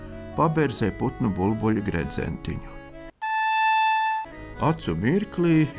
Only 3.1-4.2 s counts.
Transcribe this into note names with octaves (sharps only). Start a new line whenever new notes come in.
A5